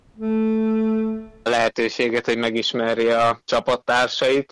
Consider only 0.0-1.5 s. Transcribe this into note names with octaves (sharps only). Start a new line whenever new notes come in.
A3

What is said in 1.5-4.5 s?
lehetőséget, hogy megismerje a csapattársait.